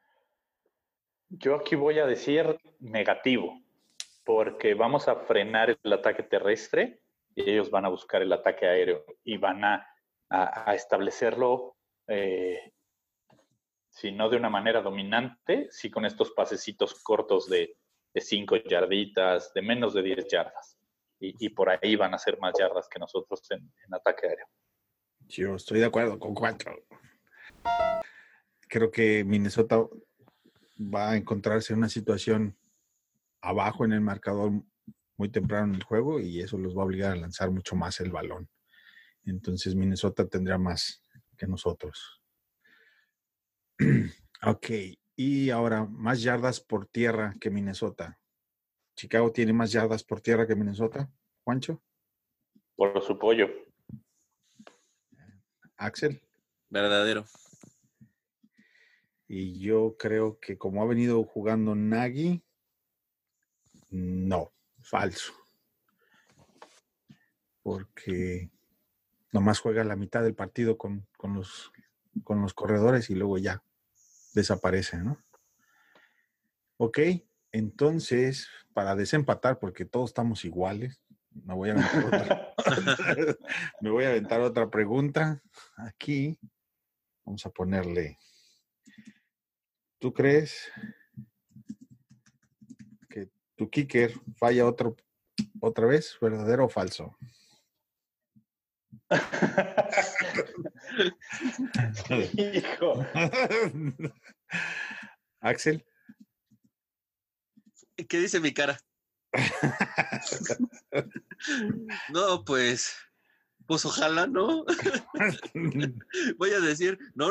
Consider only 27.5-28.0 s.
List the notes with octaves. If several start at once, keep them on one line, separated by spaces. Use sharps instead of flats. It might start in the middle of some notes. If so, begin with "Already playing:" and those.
F5 A#5
E5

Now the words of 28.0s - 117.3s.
Creo que Minnesota va a encontrarse en una situación abajo en el marcador muy temprano en el juego y eso los va a obligar a lanzar mucho más el balón. Entonces Minnesota tendrá más que nosotros. ok, y ahora más yardas por tierra que Minnesota. Chicago tiene más yardas por tierra que Minnesota. Juancho, Por su pollo. Axel. Verdadero. Y yo creo que como ha venido jugando Nagy, no, falso. Porque nomás juega la mitad del partido con, con los, con los corredores y luego ya desaparece, ¿no? Ok, entonces, para desempatar, porque todos estamos iguales, me voy a me voy a aventar otra pregunta aquí. Vamos a ponerle ¿Tú crees que tu kicker falla otro, otra vez? ¿Verdadero o falso? Hijo. Axel, ¿Qué dice mi cara? no, pues, pues ojalá no. Voy a decir, no,